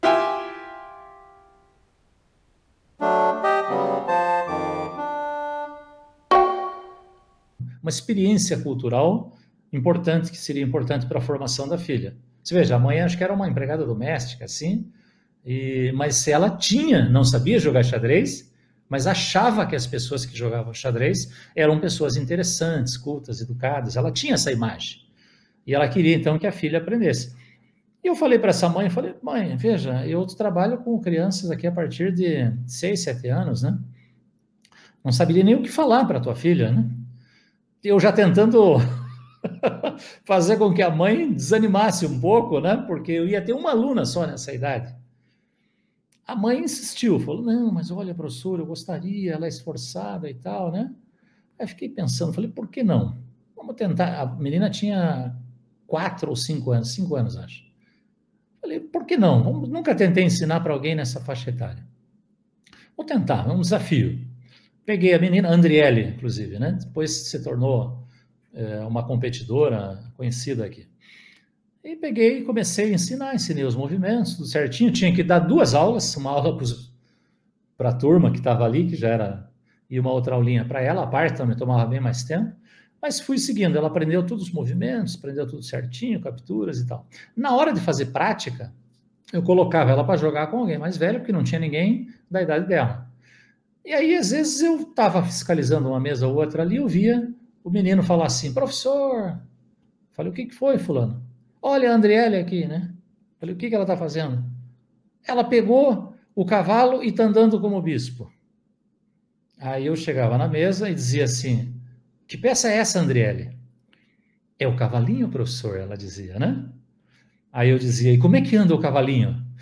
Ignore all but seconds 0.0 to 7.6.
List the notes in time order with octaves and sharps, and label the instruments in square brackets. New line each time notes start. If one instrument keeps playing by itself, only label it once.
[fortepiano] E4 F4 G4 E5 G5 G#5
[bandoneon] F#3 A3 D4
G4 D#5
C#3 F#3 G3 B3
F3 C5 A5
F2 D#3 D6
D4
[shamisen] F#4 F5 G5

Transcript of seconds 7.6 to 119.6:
uma experiência cultural importante que seria importante para a formação da filha. Você veja, a mãe acho que era uma empregada doméstica, assim, e, mas ela tinha, não sabia jogar xadrez, mas achava que as pessoas que jogavam xadrez eram pessoas interessantes, cultas, educadas. Ela tinha essa imagem. E ela queria então que a filha aprendesse. E eu falei para essa mãe, falei, mãe, veja, eu trabalho com crianças aqui a partir de 6, 7 anos, né? Não saberia nem o que falar para tua filha, né? Eu já tentando fazer com que a mãe desanimasse um pouco, né? Porque eu ia ter uma aluna só nessa idade. A mãe insistiu, falou: não, mas olha, professor, eu gostaria, ela é esforçada e tal, né? Aí fiquei pensando, falei: por que não? Vamos tentar. A menina tinha quatro ou cinco anos, cinco anos, acho. Falei: por que não? Vamos, nunca tentei ensinar para alguém nessa faixa etária. Vou tentar, é um desafio. Peguei a menina, Andriele, inclusive, né? Depois se tornou é, uma competidora conhecida aqui. E peguei e comecei a ensinar, ensinei os movimentos, tudo certinho. Tinha que dar duas aulas, uma aula para a turma que estava ali, que já era, e uma outra aulinha para ela, a parte também tomava bem mais tempo. Mas fui seguindo, ela aprendeu todos os movimentos, aprendeu tudo certinho, capturas e tal. Na hora de fazer prática, eu colocava ela para jogar com alguém mais velho, porque não tinha ninguém da idade dela. E aí, às vezes, eu estava fiscalizando uma mesa ou outra ali, eu via o menino falar assim, professor, falei, o que, que foi, fulano? Olha a Andriele aqui, né? Falei, o que, que ela está fazendo? Ela pegou o cavalo e está andando como bispo. Aí eu chegava na mesa e dizia assim: Que peça é essa, Andriele? É o cavalinho, professor, ela dizia, né? Aí eu dizia: E como é que anda o cavalinho?